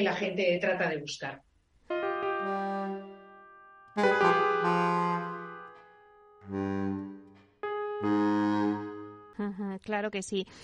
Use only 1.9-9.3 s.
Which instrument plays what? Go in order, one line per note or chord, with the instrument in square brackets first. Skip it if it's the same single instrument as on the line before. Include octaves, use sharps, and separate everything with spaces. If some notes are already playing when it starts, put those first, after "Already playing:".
Already playing: [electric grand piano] F4 D#5
G4
G4
[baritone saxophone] G3
G#3
[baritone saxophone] G3 [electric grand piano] B4
[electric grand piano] G#4
[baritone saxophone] F3 [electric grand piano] G4
[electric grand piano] G#4
[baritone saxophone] F3
G2
[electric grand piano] G#4
[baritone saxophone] G#2 [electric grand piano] G#4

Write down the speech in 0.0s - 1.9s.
la gente trata de buscar.